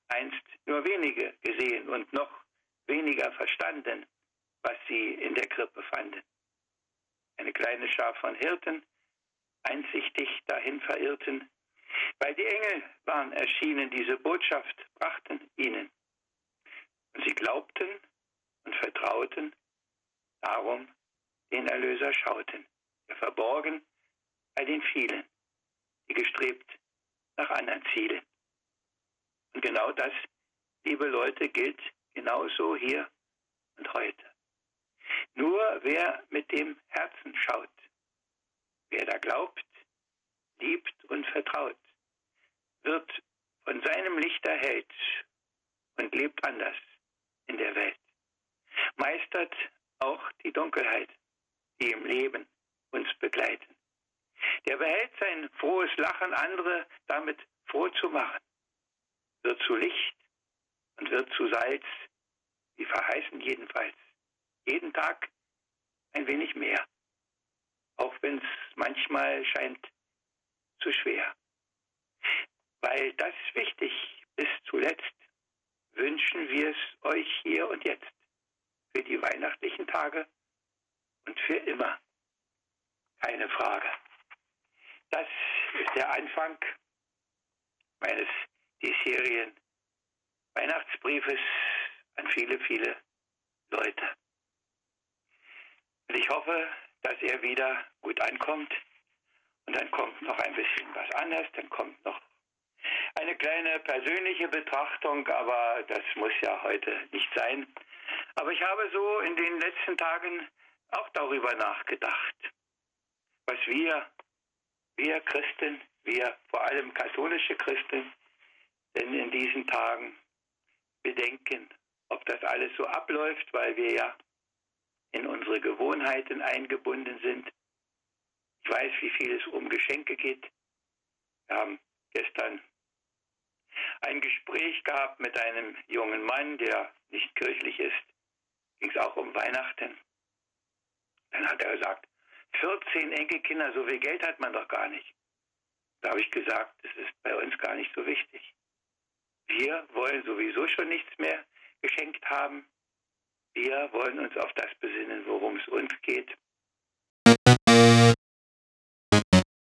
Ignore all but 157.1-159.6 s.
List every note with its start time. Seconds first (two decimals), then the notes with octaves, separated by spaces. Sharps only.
157.26 A#2 A#3
157.46 B2 B3
157.67 A#2 A#3
159.12 G#2 G#3
159.33 F#2 F#3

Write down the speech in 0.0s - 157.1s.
einst nur wenige gesehen und noch weniger verstanden, was sie in der Krippe fanden. Eine kleine Schar von Hirten, einsichtig dahin verirrten, weil die Engel waren erschienen, diese Botschaft brachten ihnen. Und sie glaubten und vertrauten, darum den Erlöser schauten, der verborgen bei den vielen, die gestrebt nach anderen Zielen. Und genau das, liebe Leute, gilt genauso hier und heute. Nur wer mit dem Herzen schaut, wer da glaubt, liebt und vertraut, wird von seinem Licht erhellt und lebt anders in der Welt. Meistert auch die Dunkelheit, die im Leben uns begleiten. Der behält sein frohes Lachen, andere damit froh zu machen, wird zu Licht und wird zu Salz, wie verheißen jedenfalls, jeden Tag ein wenig mehr, auch wenn es manchmal scheint zu schwer. Weil das wichtig bis zuletzt, wünschen wir es euch hier und jetzt, für die weihnachtlichen Tage und für immer. Keine Frage. Das ist der Anfang meines diesjährigen Weihnachtsbriefes an viele, viele Leute. Und ich hoffe, dass er wieder gut ankommt. Und dann kommt noch ein bisschen was anderes, dann kommt noch eine kleine persönliche Betrachtung, aber das muss ja heute nicht sein. Aber ich habe so in den letzten Tagen auch darüber nachgedacht, was wir, wir Christen, wir vor allem katholische Christen, denn in diesen Tagen bedenken, ob das alles so abläuft, weil wir ja in unsere Gewohnheiten eingebunden sind. Ich weiß, wie viel es um Geschenke geht. Wir haben gestern ein Gespräch gehabt mit einem jungen Mann, der nicht kirchlich ist. Ging es auch um Weihnachten. Dann hat er gesagt, 14 Enkelkinder, so viel Geld hat man doch gar nicht. Da habe ich gesagt, das ist bei uns gar nicht so wichtig. Wir wollen sowieso schon nichts mehr geschenkt haben. Wir wollen uns auf das besinnen, worum es uns geht.